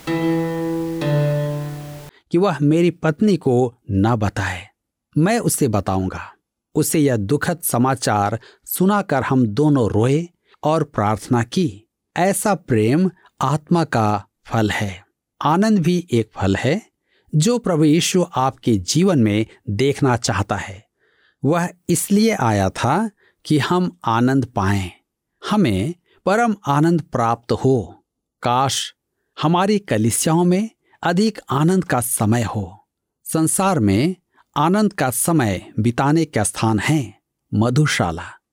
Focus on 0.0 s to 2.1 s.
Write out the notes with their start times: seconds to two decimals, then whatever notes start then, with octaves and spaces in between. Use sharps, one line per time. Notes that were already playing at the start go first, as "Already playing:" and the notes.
0.07 E3
1.01 D3